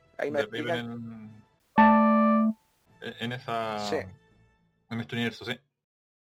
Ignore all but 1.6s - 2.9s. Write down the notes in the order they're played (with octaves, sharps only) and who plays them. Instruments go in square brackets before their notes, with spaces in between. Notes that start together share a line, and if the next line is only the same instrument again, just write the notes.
[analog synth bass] A3 [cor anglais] D5 [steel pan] A5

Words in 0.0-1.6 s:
Ahí me en,